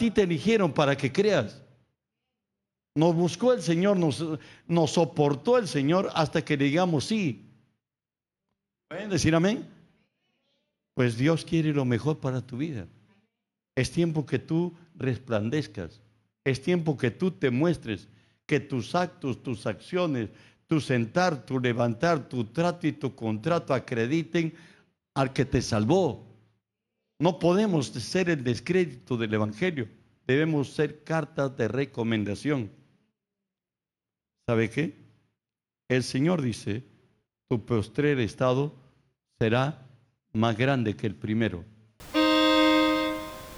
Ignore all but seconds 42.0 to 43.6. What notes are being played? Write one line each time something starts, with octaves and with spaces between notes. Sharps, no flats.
D#4 C5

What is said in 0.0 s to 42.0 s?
ti te eligieron para que creas. Nos buscó el Señor, nos, soportó el Señor hasta que digamos sí. ¿Pueden decir amén? Pues Dios quiere lo mejor para tu vida. Es tiempo que tú resplandezcas. Es tiempo que tú te muestres que tus actos, tus acciones, tu sentar, tu levantar, tu trato y tu contrato acrediten al que te salvó. No podemos ser el descrédito del Evangelio, debemos ser cartas de recomendación. ¿Sabe qué? El Señor dice, tu postrer estado será más grande que el primero.